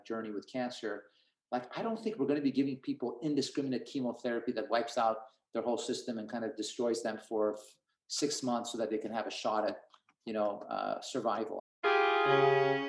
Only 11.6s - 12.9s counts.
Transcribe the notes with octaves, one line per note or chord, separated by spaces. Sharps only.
E4 F4 G4 G#4
C#3 C#4 G4